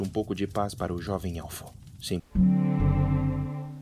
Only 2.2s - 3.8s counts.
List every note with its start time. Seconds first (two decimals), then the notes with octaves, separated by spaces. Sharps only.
2.35 D3 F#3 C4 F4
2.80 F#1